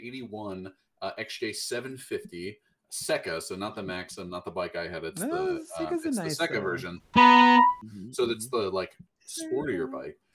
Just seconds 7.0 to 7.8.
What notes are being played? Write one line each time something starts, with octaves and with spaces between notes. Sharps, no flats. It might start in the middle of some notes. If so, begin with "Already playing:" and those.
B3 A#5 B5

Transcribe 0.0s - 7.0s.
81 uh, XJ 750 Seca. So not the Maxim, not the bike I had. It's No, the Seca's a it's nice the Seca though. version.